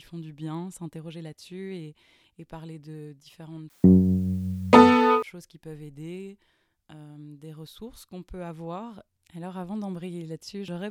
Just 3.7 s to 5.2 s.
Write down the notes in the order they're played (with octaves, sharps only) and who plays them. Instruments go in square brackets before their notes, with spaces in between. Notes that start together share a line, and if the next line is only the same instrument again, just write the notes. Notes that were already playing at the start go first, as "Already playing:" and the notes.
[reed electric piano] F#2
[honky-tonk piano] B3 A4